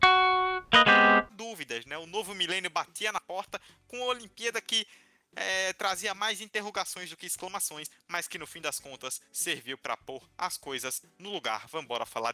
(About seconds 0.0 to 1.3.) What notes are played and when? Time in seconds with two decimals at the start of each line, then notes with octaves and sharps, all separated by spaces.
0.03 F#4
0.73 A#3 B4 D#5
0.86 G#3 B3 C4 G4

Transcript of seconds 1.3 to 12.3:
dúvidas, né? O novo milênio batia na porta com a Olimpíada que é, trazia mais interrogações do que exclamações, mas que no fim das contas serviu para pôr as coisas no lugar. Vamos falar